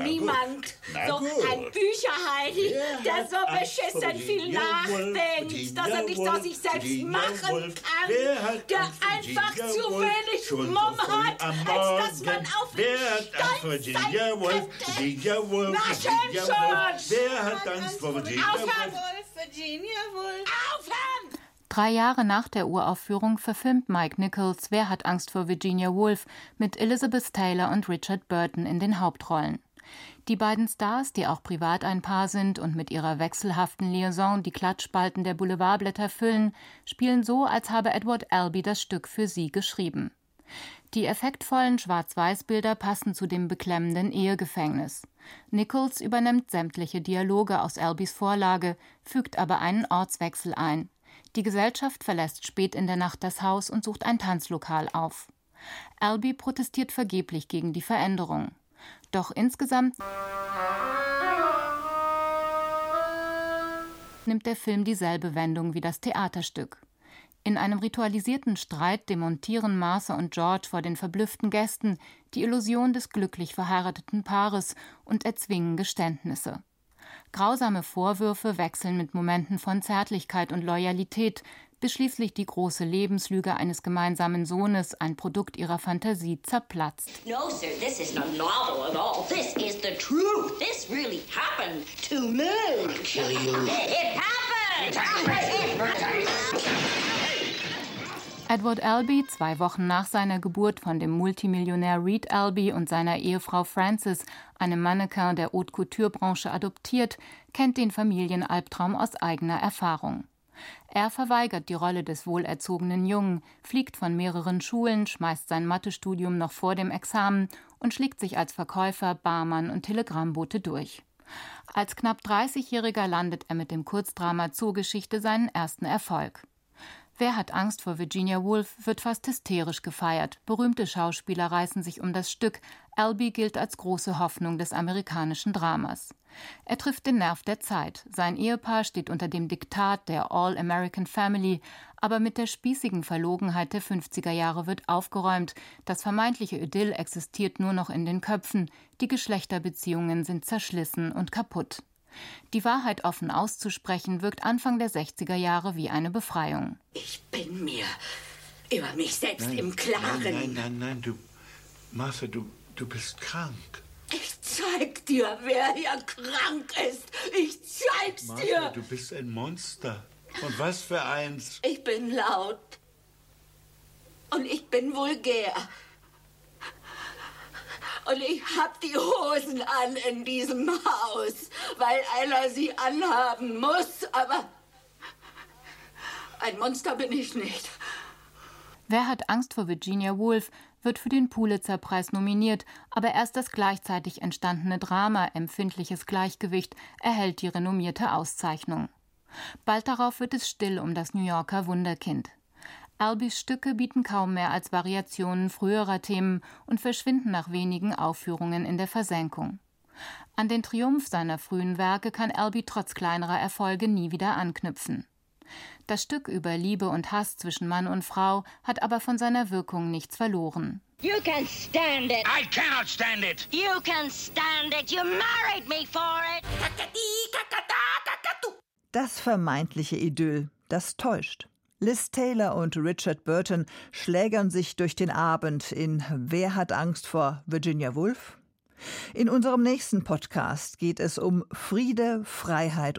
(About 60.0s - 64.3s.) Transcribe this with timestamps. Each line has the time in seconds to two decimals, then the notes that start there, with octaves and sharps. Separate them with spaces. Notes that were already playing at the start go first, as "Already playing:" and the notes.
Already playing: G3
60.49 G3
60.56 F#3
60.68 G3
60.81 C4
60.93 C#4
61.22 F#4
61.30 F4
61.36 E4
61.44 D#4
61.51 D4
61.82 D#4
62.93 E4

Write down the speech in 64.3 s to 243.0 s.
nimmt der Film dieselbe Wendung wie das Theaterstück. In einem ritualisierten Streit demontieren Martha und George vor den verblüfften Gästen die Illusion des glücklich verheirateten Paares und erzwingen Geständnisse. Grausame Vorwürfe wechseln mit Momenten von Zärtlichkeit und Loyalität, bis schließlich die große Lebenslüge eines gemeinsamen Sohnes, ein Produkt ihrer Fantasie, zerplatzt. No, sir, this isn't a novel at all. This is the truth. This really happened to me. I'll kill you. It happened! It happened! Edward Albee, zwei Wochen nach seiner Geburt von dem Multimillionär Reed Albee und seiner Ehefrau Frances, einem Mannequin der Haute Couture-Branche adoptiert, kennt den Familienalbtraum aus eigener Erfahrung. Er verweigert die Rolle des wohlerzogenen Jungen, fliegt von mehreren Schulen, schmeißt sein Mathestudium noch vor dem Examen und schlägt sich als Verkäufer, Barmann und Telegrammbote durch. Als knapp 30-Jähriger landet er mit dem Kurzdrama Zoogeschichte seinen ersten Erfolg. Wer hat Angst vor Virginia Woolf wird fast hysterisch gefeiert. Berühmte Schauspieler reißen sich um das Stück. Albee gilt als große Hoffnung des amerikanischen Dramas. Er trifft den Nerv der Zeit. Sein Ehepaar steht unter dem Diktat der All-American Family, aber mit der spießigen Verlogenheit der 50er Jahre wird aufgeräumt. Das vermeintliche Idyll existiert nur noch in den Köpfen. Die Geschlechterbeziehungen sind zerschlissen und kaputt. Die Wahrheit offen auszusprechen wirkt Anfang der 60er Jahre wie eine Befreiung. Ich bin mir über mich selbst im Klaren. Nein, nein, nein, nein, du, Martha, du, du bist krank. Ich zeig dir, wer hier krank ist. Ich zeig's Martha, dir. du bist ein Monster. Und was für eins? Ich bin laut. Und ich bin vulgär. Und ich hab die Hosen an in diesem Haus, weil einer sie anhaben muss. Aber ein Monster bin ich nicht. Wer hat Angst vor Virginia Woolf wird für den Pulitzer-Preis nominiert, aber erst das gleichzeitig entstandene Drama Empfindliches Gleichgewicht erhält die renommierte Auszeichnung. Bald darauf wird es still um das New Yorker Wunderkind. Albees Stücke bieten kaum mehr als Variationen früherer Themen und verschwinden nach wenigen Aufführungen in der Versenkung. An den Triumph seiner frühen Werke kann Albee trotz kleinerer Erfolge nie wieder anknüpfen. Das Stück über Liebe und Hass zwischen Mann und Frau hat aber von seiner Wirkung nichts verloren. You can stand it. I cannot stand it. You can stand it. You married me for it. Das vermeintliche Idyll, das täuscht. Liz Taylor und Richard Burton schlägern sich durch den Abend in Wer hat Angst vor Virginia Woolf? In unserem nächsten Podcast geht es um Friede, Freiheit